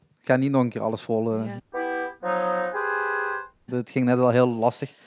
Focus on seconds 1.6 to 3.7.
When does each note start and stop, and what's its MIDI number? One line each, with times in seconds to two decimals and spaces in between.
1.73 2.06 59
1.73 2.06 64
1.73 2.06 67
2.23 2.68 53
2.23 2.68 54
2.23 2.68 59
2.23 2.68 63
2.74 3.38 67
2.74 3.38 68
2.74 3.38 71
2.74 3.38 72
2.74 3.38 80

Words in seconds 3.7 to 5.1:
Dat ging net al heel lastig.